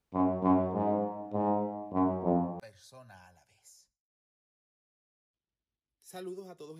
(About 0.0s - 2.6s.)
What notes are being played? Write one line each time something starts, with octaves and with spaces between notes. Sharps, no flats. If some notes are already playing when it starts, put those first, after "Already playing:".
F#2
F#2
G#2
G#2
F#2
F2